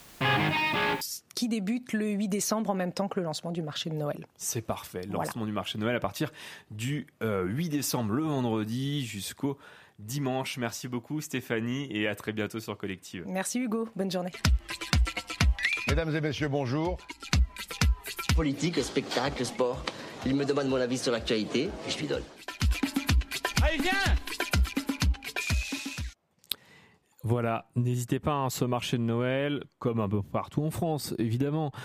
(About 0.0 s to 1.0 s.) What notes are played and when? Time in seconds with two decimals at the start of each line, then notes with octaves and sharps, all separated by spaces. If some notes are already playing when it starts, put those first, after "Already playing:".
0.22 C3 G#4
0.38 G#2 D#3
0.53 D#4 A#5
0.74 D4 G#4